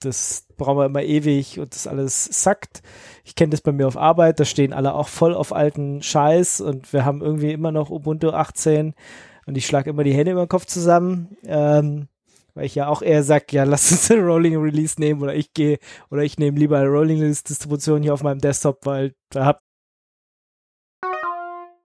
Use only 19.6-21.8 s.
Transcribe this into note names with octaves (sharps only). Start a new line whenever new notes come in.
F#4
D#5
F4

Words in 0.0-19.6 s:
Das brauchen wir immer ewig und das alles sackt. Ich kenne das bei mir auf Arbeit, da stehen alle auch voll auf alten Scheiß und wir haben irgendwie immer noch Ubuntu 18 und ich schlage immer die Hände über den Kopf zusammen, ähm, weil ich ja auch eher sag, ja, lass uns eine Rolling Release nehmen oder ich gehe oder ich nehme lieber eine Rolling Release Distribution hier auf meinem Desktop, weil da hat